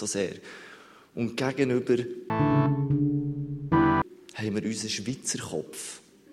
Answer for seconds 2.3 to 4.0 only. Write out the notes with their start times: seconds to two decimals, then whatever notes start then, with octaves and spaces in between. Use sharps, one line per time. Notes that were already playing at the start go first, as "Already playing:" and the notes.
Already playing: A2 E3 A3
2.40 D3
2.50 C#3
2.90 D3
3.72 E2 D3 E3 G3 B3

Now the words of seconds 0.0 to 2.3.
so sehr. Und gegenüber